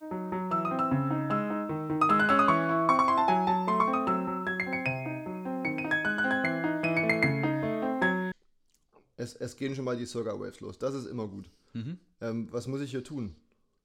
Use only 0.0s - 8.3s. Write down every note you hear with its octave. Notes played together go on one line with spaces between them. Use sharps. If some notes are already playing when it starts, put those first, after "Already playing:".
Already playing: D#4
F#3
F#3
E3 E6
D#6
C4
E6
C#3
D#4
G#3 E6
D#4
D#3
D#3
D#6
G#3 E6
F#6
C#4 E6
D#6
E3 C#6
E4
C4 C#6
C#6
E4 C6
A5
F#3 G#5
F#3 A5
A3 C6
C#6
C4
D#6
F#3 E6
F#3
F#3 G#6
C7
C4
C#7
C3 D#7
D#4
F#3
C4
D#3 C#7
D#7
D#4
G#6
G#3 F#6
F#6
C4
G#6
E3 C7
D#4
E3 D#7
C#7
A3
C7
C#3 C7
D#4
A3
C4
F#3 G#6